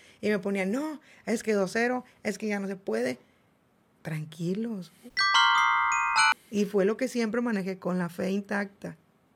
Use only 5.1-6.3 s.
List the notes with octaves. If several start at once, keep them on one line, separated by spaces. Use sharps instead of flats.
D6 G6 B6
A#5 C6 C#6 F6 C7
D#6 C7
D#7
A5 E6 F#6 D7 F#7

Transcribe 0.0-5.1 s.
Y me ponía, no, es que 2-0, es que ya no se puede. tranquilos.